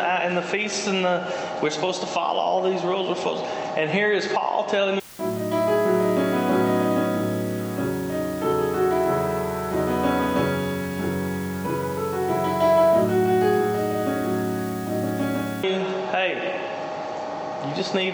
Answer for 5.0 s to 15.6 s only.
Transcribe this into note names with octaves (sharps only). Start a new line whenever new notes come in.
A2 F#3 E4
D#4
E4
G#4
A2 F#3
D#4
C#4
B3
A2 F#3 C#4
D#4
D#4
C#4
A2 F#3
E2 C#3 F#3 C#4
D#4
E2 C#3 F#3 A4
G#4
F#4
E4
E2 C#3 F#3
E2 C#3 F#3 D#4
B3
C#4
B3
F#2 C#3 E3 C#4
F#2 C#3 E3
F#2 C#3 E3 B4
B4
A4
F#4
F#2 C#3 E3 E4
E4
E4
E4
A2 F#3 D#4
F#4
F#4
G#4
A2 F#3
D#4
D#4
C#4
A2 F#3
A2 F#3 D#4
C#4
C#4
C#4